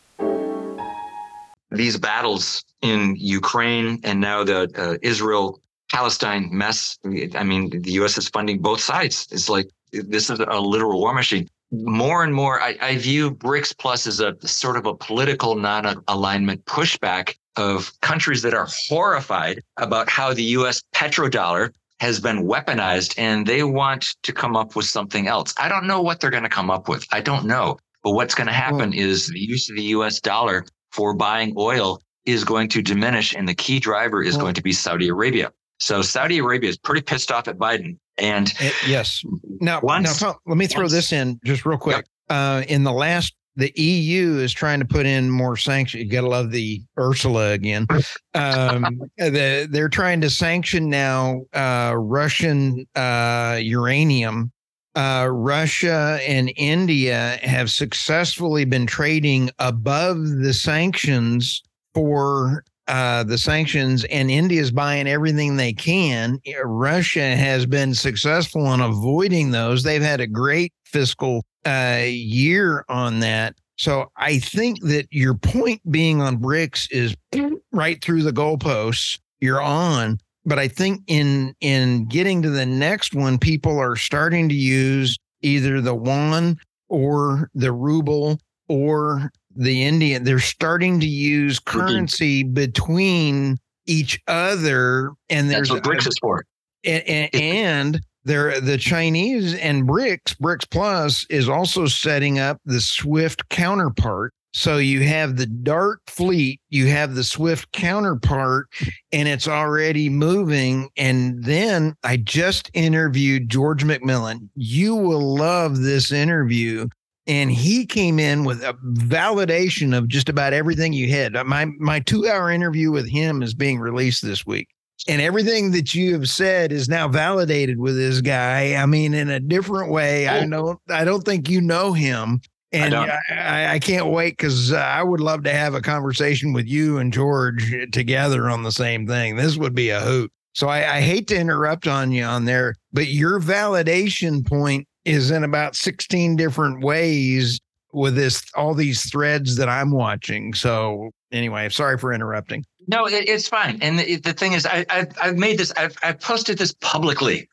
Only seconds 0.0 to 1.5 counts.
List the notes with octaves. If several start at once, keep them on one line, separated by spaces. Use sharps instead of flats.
G3 A3 C#4 D#4 G4 A4
G#5 A#5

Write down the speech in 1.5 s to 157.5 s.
these battles in Ukraine and now the uh, Israel Palestine mess. I mean, the U.S. is funding both sides. It's like this is a literal war machine. More and more, I, I view BRICS Plus as a sort of a political non-alignment pushback of countries that are horrified about how the U.S. petrodollar has been weaponized and they want to come up with something else. I don't know what they're going to come up with. I don't know. But what's going to hmm. happen oh. is the use of the US dollar for buying oil is going to diminish and the key driver is oh. going to be Saudi Arabia. So Saudi Arabia is pretty pissed off at Biden. And it, yes. Now, once, now let me throw once, this in just real quick. Yep. Uh, in the last the EU is trying to put in more sanctions. You got to love the Ursula again. Um, the, they're trying to sanction now uh, Russian uh, uranium. Uh, Russia and India have successfully been trading above the sanctions for uh, the sanctions, and India is buying everything they can. Russia has been successful in avoiding those. They've had a great fiscal uh, year on that. So I think that your point being on BRICS is right through the goalposts. You're on, but I think in in getting to the next one, people are starting to use either the yuan or the ruble or the Indian. They're starting to use currency between each other, and there's That's what BRICS is for. and, and, and there, the Chinese and BRICS, BRICS Plus is also setting up the SWIFT counterpart. So you have the dark fleet, you have the Swift counterpart, and it's already moving. And then I just interviewed George McMillan. You will love this interview. And he came in with a validation of just about everything you had. My my two hour interview with him is being released this week and everything that you have said is now validated with this guy. I mean, in a different way. I know I don't think you know him, and I, I, I can't wait because uh, I would love to have a conversation with you and George together on the same thing. This would be a hoot. So I, I hate to interrupt on you on there, but your validation point is in about 16 different ways with this all these threads that I'm watching. So anyway, sorry for interrupting. No, it, it's fine. And the, the thing is, I, have I've made this, I've, I've posted this publicly,